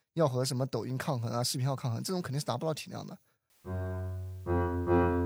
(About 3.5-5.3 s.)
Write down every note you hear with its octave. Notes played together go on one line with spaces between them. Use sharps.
F#2
F2
F2